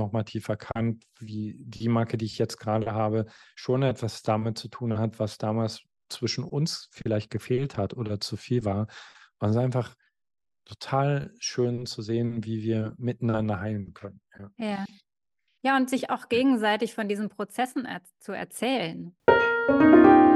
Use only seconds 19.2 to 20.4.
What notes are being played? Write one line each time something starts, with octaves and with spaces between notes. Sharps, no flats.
A#4
C#4
D#4
F4
G4